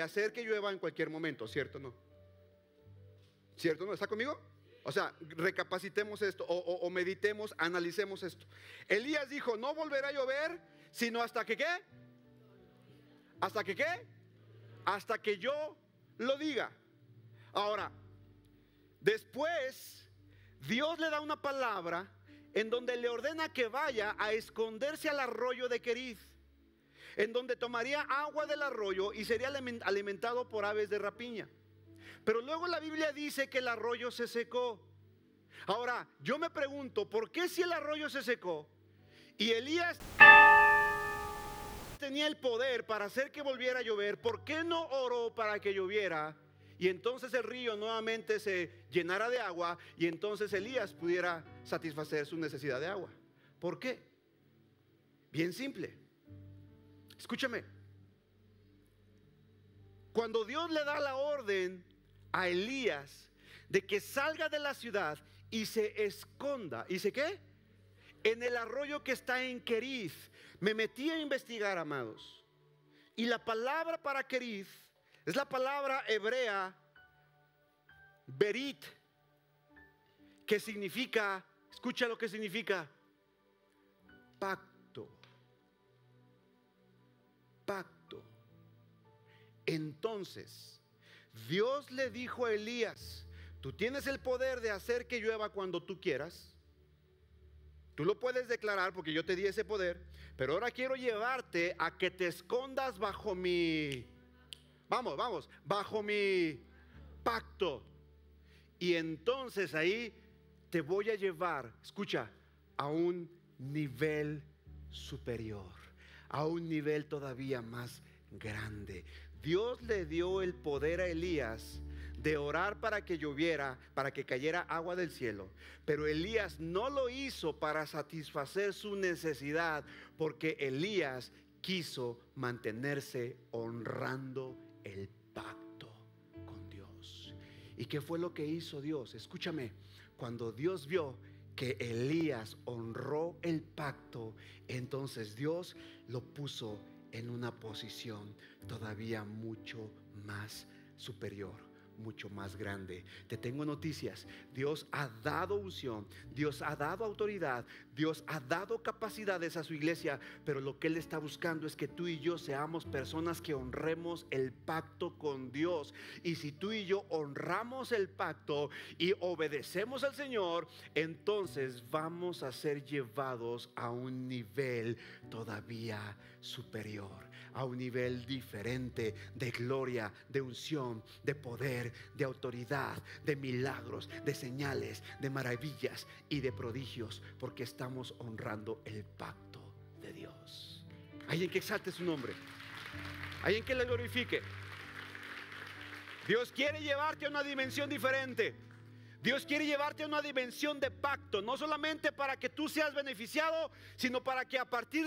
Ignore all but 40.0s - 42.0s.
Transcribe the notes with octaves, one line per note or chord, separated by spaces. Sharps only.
G#4 D5 A5